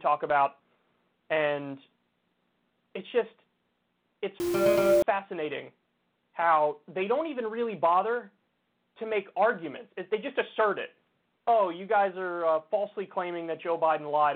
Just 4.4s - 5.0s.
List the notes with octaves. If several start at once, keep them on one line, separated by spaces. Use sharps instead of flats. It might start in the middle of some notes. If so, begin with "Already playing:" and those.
Already playing: F4
G3
G#3
G3